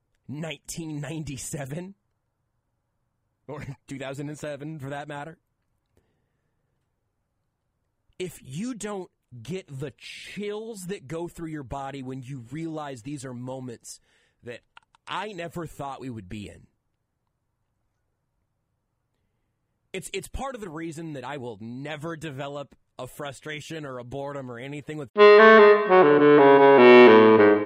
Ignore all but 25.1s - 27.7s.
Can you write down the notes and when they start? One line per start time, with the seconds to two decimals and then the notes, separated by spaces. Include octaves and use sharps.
25.18 G#3
25.39 A3
25.59 G#3
25.89 F#3
26.03 D3
26.19 D3
26.38 C#3
26.59 C#3
26.78 B2
27.08 A2
27.38 G#2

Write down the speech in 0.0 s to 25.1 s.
1997 or 2007 for that matter. If you don't get the chills that go through your body when you realize these are moments that I never thought we would be in. It's it's part of the reason that I will never develop a frustration or a boredom or anything with